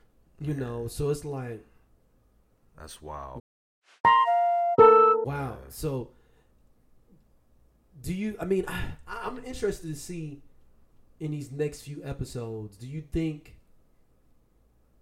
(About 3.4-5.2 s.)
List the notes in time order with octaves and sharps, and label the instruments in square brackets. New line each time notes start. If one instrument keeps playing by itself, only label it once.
[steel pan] A#5 [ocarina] C6
[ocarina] F5
[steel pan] A4 A#4 [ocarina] E6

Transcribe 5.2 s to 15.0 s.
wow. man. So, do you? I mean, I, I'm interested to see in these next few episodes. Do you think?